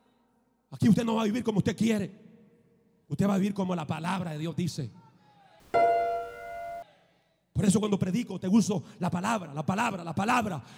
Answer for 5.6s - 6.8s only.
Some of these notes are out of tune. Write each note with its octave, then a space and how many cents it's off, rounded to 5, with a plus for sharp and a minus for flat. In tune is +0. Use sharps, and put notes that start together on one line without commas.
A#4 +40 D5 +0 F5 -35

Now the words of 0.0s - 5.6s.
Aquí usted no va a vivir como usted quiere. Usted va a vivir como la palabra de Dios dice.